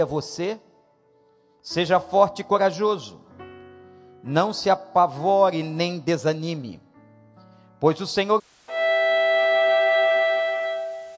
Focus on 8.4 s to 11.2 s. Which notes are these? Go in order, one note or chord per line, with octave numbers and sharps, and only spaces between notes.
G4 E5